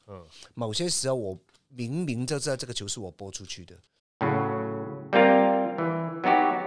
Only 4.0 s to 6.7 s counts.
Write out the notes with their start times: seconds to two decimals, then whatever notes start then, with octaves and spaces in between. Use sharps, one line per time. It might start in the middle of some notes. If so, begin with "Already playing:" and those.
4.21 A2 C#3 F#3
5.13 G3 A#3 C4 F4 A#4
5.78 E3
6.24 F#3 B3 D#4 F#4 G4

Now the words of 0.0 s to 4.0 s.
嗯某些时候我明明就知道这个球是我播出去的，